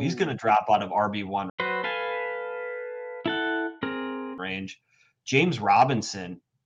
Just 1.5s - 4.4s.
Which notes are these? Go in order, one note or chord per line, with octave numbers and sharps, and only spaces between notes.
F#3 F#4 B4 C5
A4 B4 F5 G#5 A5
E4 A4 F#5
C4 G#4 A#4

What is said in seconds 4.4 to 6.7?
range. James Robinson,